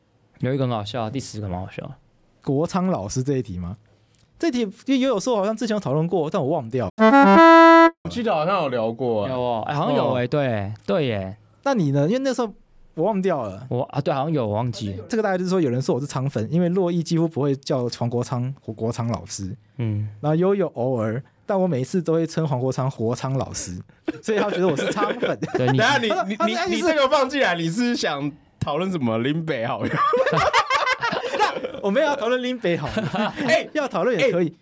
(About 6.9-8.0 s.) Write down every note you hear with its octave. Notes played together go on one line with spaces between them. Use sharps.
A3
C#4
G3
E4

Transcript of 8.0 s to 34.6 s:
我记得好像有聊过，有哦，哎，好像有哎，对对耶。那你呢？因为那时候我忘掉了。我啊，对，好像有，我忘记了。这个大概就是说，有人说我是昌粉，因为珞亦几乎不会叫黄国昌或国昌老师，嗯，然后悠悠偶尔。但我每一次都会称黄国昌活昌老师，所以他觉得我是昌粉。对，等下你 你你你这个放进来，你是想讨论什么林北好友？我没有要讨论林北好友，哎，要讨论也可以。